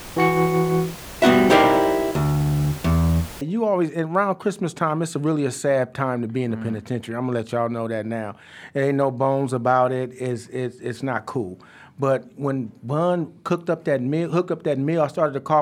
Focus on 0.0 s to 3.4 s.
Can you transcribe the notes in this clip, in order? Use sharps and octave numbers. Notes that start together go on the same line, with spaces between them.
E3 F#4 C#7
G3 B3 F#4 E5
D#4 E4 G4 A#4 C5 D5
D2
E2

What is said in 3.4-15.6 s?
You always and around Christmas time, it's a really a sad time to be in the penitentiary. I'm gonna let y'all know that now. There ain't no bones about it. It's it's it's not cool. But when Bun cooked up that meal, hooked up that meal, I started to call